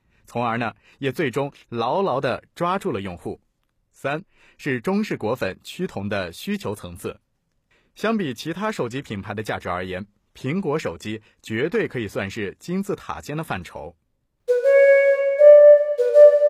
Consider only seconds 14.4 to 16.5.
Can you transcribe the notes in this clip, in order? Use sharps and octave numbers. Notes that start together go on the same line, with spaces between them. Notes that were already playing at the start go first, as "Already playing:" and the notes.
B4
C#5
D5
B4
D5